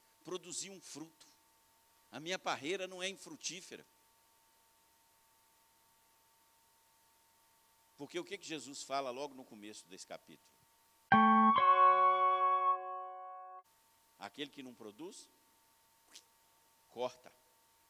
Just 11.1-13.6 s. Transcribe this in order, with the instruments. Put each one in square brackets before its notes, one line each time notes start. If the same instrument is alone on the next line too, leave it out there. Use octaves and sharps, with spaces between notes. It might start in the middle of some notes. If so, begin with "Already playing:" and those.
[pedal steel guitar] A3 G5 [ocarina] C#6
[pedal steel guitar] F#4 C#5 C6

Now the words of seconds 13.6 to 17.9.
Aquele que não produz, corta,